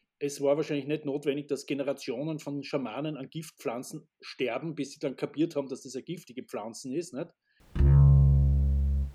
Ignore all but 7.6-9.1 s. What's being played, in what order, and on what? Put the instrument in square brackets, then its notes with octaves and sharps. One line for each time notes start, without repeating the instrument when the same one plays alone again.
[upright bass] C#2 C#3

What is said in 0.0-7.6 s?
es war wahrscheinlich nicht notwendig, dass Generationen von Schamanen an Giftpflanzen sterben, bis sie dann kapiert haben, dass das eine giftige Pflanzen ist, nicht?